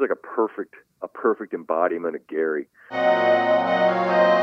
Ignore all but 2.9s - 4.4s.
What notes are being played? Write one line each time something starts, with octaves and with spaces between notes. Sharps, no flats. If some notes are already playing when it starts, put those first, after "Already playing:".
Already playing: A#2 F#3 C4 D#5 F#5
D#5 F#5
C#5 F5
C5 D#5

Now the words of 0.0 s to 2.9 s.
like a perfect a perfect embodiment of Gary,